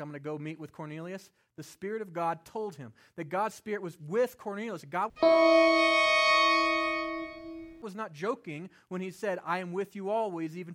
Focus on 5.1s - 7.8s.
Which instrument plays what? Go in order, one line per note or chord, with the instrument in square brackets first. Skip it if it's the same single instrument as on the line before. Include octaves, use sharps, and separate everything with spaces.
[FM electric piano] E4 [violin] D#5 C#6